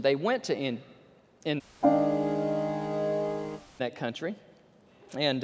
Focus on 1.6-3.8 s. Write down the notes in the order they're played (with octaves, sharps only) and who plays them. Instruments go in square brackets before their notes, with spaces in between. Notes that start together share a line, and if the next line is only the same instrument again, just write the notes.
[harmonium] D#3 G#3 G#4 [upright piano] D4 F5 G5